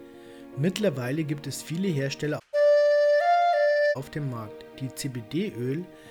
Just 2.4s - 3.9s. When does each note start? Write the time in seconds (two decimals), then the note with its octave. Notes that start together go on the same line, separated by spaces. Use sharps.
2.53 D5
3.21 F5
3.53 D5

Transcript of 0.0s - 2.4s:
Mittlerweile gibt es viele Hersteller